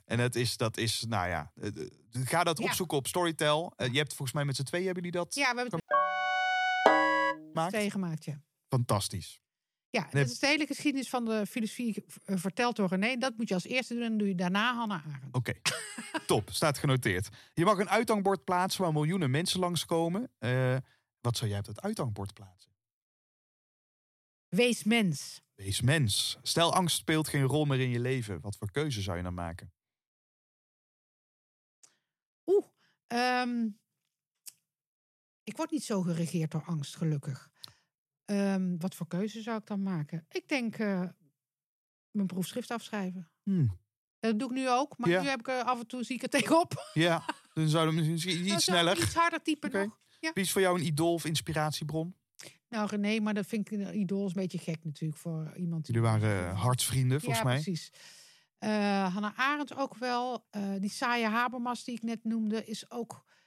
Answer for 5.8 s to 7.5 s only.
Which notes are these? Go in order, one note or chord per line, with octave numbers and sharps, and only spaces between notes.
D5 F#5 C#6
D#3 C#5 B5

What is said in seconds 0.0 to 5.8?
En het is, dat is, nou ja, ga dat Ja. opzoeken op Storytel. Je hebt volgens mij met z'n twee hebben jullie dat Ja, we hebben het met